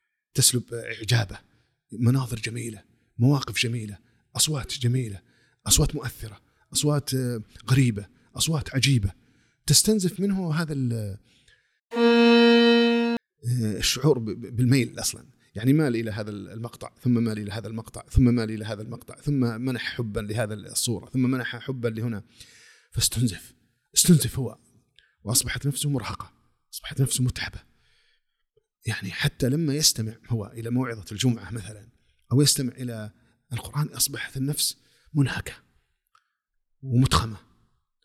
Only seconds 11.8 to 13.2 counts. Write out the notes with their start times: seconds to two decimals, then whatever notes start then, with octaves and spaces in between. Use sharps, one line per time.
11.94 A#3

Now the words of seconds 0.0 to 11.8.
تسلب إعجابه مناظر جميلة مواقف جميلة أصوات جميلة أصوات مؤثرة أصوات آه، غريبة أصوات عجيبة. تستنزف منه هذا آه،